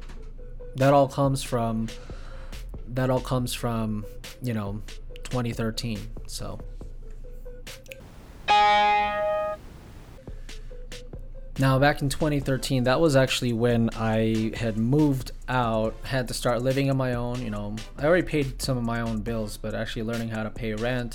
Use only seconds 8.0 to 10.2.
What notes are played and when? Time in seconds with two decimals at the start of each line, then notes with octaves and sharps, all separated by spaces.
8.49 D#5 G#5